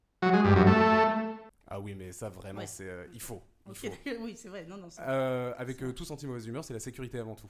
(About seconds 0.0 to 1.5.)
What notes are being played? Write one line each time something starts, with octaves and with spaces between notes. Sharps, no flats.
F#3
G#3
G2
F#2
A3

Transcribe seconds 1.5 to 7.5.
Ah oui, mais ça vraiment, Ouais. c'est euh, il faut. Il Ok, faut. oui, c'est vrai. Non, non, c'est Euh, avec euh, tous anti-mauvaise humeur, c'est la sécurité avant tout.